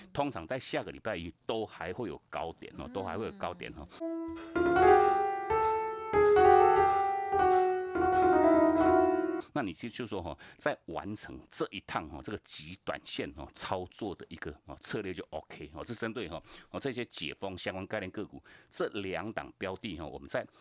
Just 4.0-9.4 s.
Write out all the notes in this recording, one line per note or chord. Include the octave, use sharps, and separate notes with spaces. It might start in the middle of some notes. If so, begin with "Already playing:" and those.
Already playing: E4
F4
F4
F#4
G#4
G4
A4
G#4
F#4
G4
A4
G4
G4
F#4
F4
F#4
F#4
F4
D#4
E4
D#4
E4
F#4
F4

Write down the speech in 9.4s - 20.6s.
那你就就说哈，在完成这一趟哈这个极短线哦操作的一个哦策略就 OK 哦，这针对哈哦这些解封相关概念个股这两档标的哈，我们在